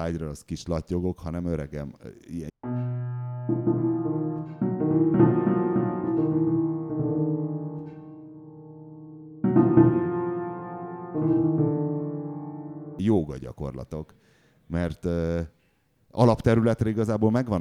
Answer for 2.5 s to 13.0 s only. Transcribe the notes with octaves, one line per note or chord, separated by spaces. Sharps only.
B2
F3
F3
E3
D#3
F#3
D#3
E3
F#3
F3
F#3
F#3
E3
D#3
E3
E3
D#3
D3
D#3
F#3
F3
E3
F3
D#3
E3
D#3
E3
D#3
D3